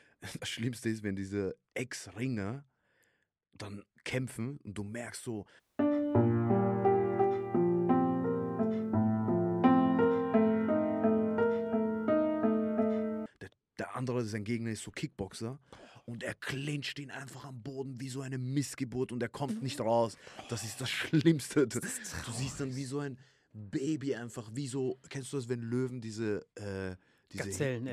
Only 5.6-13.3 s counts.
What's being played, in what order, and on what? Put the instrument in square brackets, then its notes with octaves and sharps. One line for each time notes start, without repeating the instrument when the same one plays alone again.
[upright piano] D4
A#2
G3
G4
G4
F3
C4
A#4
A3
A2
F3
C4
A#4
A3
D#4
A3
A#4
A3
D#4
A3
A3